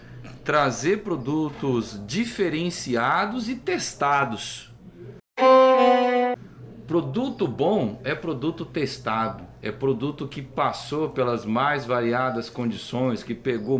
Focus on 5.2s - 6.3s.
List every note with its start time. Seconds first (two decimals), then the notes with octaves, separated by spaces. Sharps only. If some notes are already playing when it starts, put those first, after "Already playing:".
5.37 C4
5.77 B3